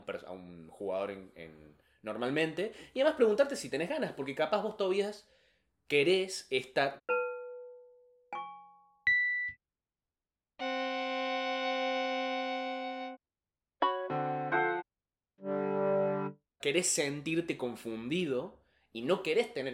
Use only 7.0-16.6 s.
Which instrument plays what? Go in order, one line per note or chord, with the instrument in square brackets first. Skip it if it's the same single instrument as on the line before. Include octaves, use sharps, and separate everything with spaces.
[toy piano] B4 A5
G#5 C#6
[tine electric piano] B6
[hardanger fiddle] C4 F#5
[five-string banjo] F#4 B5 [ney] C#5
[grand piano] D3 C4 [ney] F#5
[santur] F3 C5 F#5 [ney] A4
[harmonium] D3 G3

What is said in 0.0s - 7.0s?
pers- a un jugador en, en- normalmente. Y además preguntarte si tenés ganas, porque capaz vos todavía querés, estar,